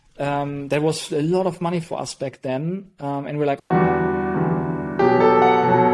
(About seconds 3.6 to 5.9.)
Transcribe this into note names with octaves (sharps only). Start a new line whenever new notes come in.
E2 D3 G3 F#4
E2 D3 G3
B2 F#3 G4
A4
F#5
B2 F#3